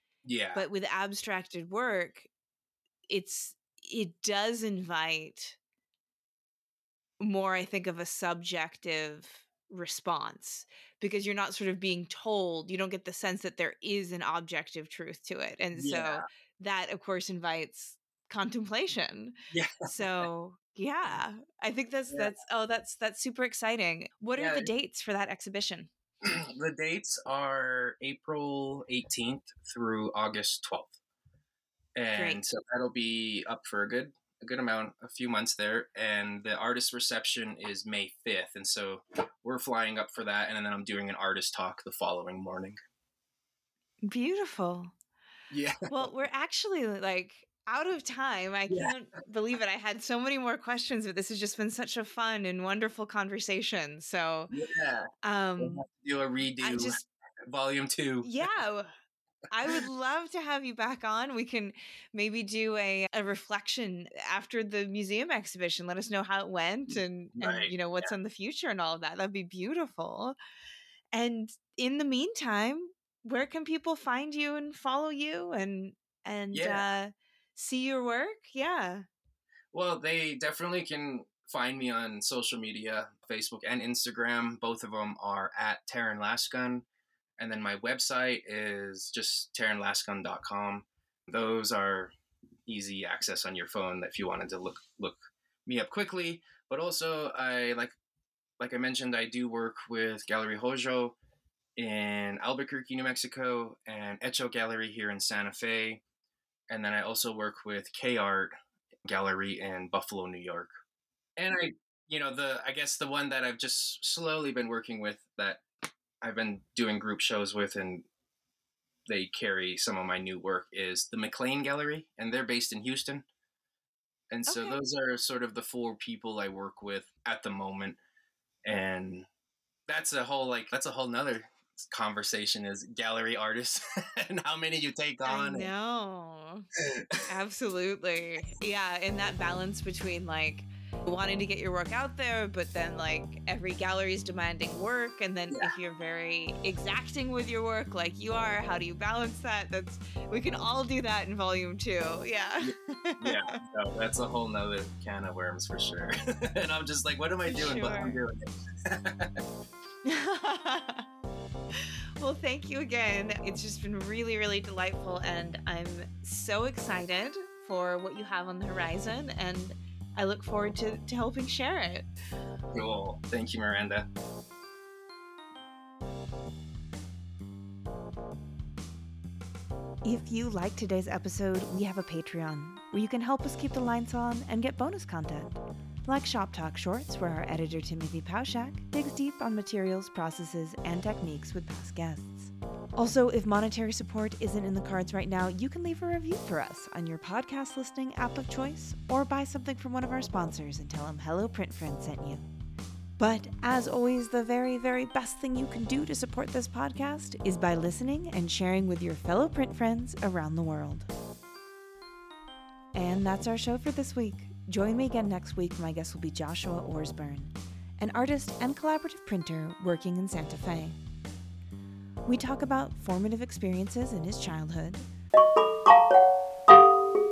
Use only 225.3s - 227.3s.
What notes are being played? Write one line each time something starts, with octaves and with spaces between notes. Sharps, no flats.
D#5 C#6
A4 B5 D6
F5 A5 A#5 C#6 D6
C#5 F#5
G4 A4 F5 F#5 B5 D#6
G#4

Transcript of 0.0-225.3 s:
Yeah. But with abstracted work, it's it does invite more, I think, of a subjective response because you're not sort of being told, you don't get the sense that there is an objective truth to it. And yeah. so that, of course, invites contemplation. Yeah. So yeah, I think that's yeah. that's oh that's that's super exciting. What yeah. are the dates for that exhibition? the dates are April 18th through August 12th and Great. so that'll be up for a good a good amount, a few months there. And the artist reception is May fifth, and so we're flying up for that, and then I'm doing an artist talk the following morning. Beautiful. Yeah. Well, we're actually like out of time. I yeah. can't believe it. I had so many more questions, but this has just been such a fun and wonderful conversation. So yeah, um, do a redo. I just volume two. Yeah. I would love to have you back on. We can maybe do a, a reflection after the museum exhibition. Let us know how it went and, Right, and you know what's in the future and all of that. That'd be beautiful. And in the meantime, where can people find you and follow you and and Yeah. uh, see your work? Yeah. Well, they definitely can find me on social media, Facebook and Instagram. Both of them are at Terran Last Gun. And then my website is just terranlastgun.com. Those are easy access on your phone if you wanted to look look me up quickly. But also I like like I mentioned, I do work with Gallery Hózhó in Albuquerque, New Mexico, and Echo Gallery here in Santa Fe. And then I also work with K Art Gallery in Buffalo, New York. And I, you know, the I guess the one that I've just slowly been working with that I've been doing group shows with and they carry some of my new work is the McClain Gallery, and they're based in Houston. And so Okay. those are sort of the four people I work with at the moment. And that's a whole like that's a whole nother conversation is gallery artists and how many you take on. know. Absolutely. Yeah. And that balance between like wanting to get your work out there, but then like every gallery is demanding work. And then if you're very exacting with your work, like you are, how do you balance that? That's, we can all do that in volume two. Yeah. yeah, no, that's a whole nother can of worms for sure. and I'm just like, what am I doing? But I'm doing it. well, thank you again. It's just been really, really delightful. And I'm so excited for what you have on the horizon. And I look forward to, to helping share it. Cool. Thank you, Miranda. If you like today's episode, we have a Patreon where you can help us keep the lights on and get bonus content, like Shop Talk Shorts, where our editor Timothy Pauschak digs deep on materials, processes, and techniques with past guests. Also, if monetary support isn't in the cards right now, you can leave a review for us on your podcast listening app of choice or buy something from one of our sponsors and tell them Hello Print Friend sent you. But as always, the very, very best thing you can do to support this podcast is by listening and sharing with your fellow print friends around the world. And that's our show for this week. Join me again next week. My guest will be Joshua Orsburn, an artist and collaborative printer working in Santa Fe. We talk about formative experiences in his childhood,